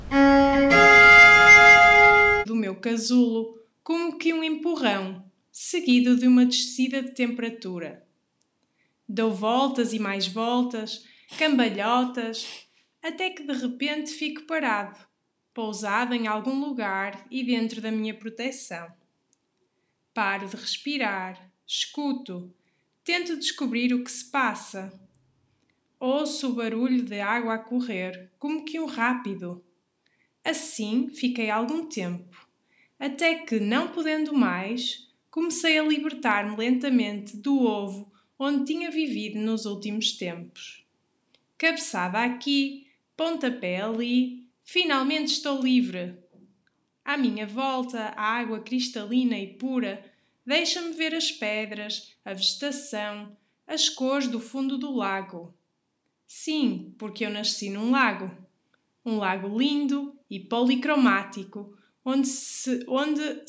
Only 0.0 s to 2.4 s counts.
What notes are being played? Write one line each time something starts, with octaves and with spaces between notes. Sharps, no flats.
C#4
G#4 F5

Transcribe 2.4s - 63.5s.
do meu casulo como que um empurrão, seguido de uma descida de temperatura. Dou voltas e mais voltas, cambalhotas, até que de repente fico parado, pousado em algum lugar e dentro da minha proteção. Paro de respirar, escuto, tento descobrir o que se passa. Ouço o barulho de água a correr, como que um rápido. Assim fiquei algum tempo, até que, não podendo mais, comecei a libertar-me lentamente do ovo onde tinha vivido nos últimos tempos. Cabeçada aqui, pontapé ali, finalmente estou livre. À minha volta, a água cristalina e pura deixa-me ver as pedras, a vegetação, as cores do fundo do lago. Sim, porque eu nasci num lago. Um lago lindo e policromático, onde, se, onde,